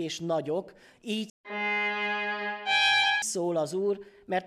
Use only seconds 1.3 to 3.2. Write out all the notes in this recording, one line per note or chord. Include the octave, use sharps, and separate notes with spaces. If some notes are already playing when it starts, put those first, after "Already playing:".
G#3
G5 G#5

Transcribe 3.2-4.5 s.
szól az Úr, mert